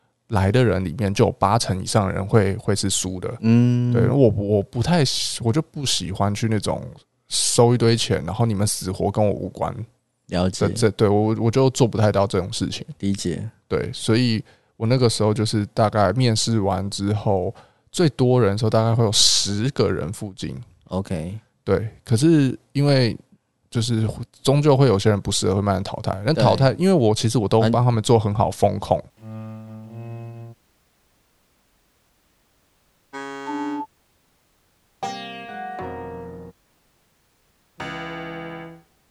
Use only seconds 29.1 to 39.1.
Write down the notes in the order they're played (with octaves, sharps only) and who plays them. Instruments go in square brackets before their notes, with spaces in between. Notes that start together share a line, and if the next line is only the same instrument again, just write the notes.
[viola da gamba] A2
A#2
[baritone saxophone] C#3
[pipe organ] D4
[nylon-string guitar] C3 G3 [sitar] A#3 [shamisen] G5
[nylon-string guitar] F#3 G#3 [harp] F#5
[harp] F1 B3 A#4 [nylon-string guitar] B2 D#3 C4 [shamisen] F#3
[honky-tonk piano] C#2 [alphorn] E3